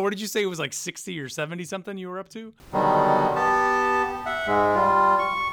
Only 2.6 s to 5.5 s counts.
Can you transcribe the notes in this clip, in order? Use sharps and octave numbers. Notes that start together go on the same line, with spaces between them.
B2 D3 D#3 F#3 G3
B3 G4 A5
E5 F#5
G#2 G#3
G3 F4
C#6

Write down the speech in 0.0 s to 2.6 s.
What did you say? It was like sixty or seventy something you were up to?